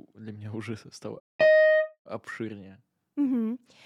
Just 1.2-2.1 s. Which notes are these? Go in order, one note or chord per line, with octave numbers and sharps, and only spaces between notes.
D#5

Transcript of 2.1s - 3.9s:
обширнее. Угу.